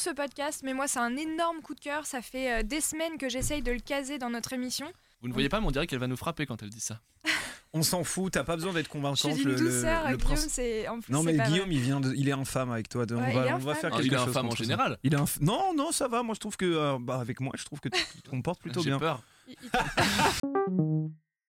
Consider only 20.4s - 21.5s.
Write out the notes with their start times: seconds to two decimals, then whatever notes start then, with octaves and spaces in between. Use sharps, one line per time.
20.43 C#4
20.55 G4
20.67 F#3
20.79 D#3